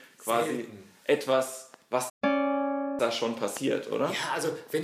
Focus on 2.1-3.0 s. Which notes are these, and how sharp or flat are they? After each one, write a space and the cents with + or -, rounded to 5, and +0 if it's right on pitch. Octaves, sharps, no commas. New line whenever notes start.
C#4 -5 D5 -15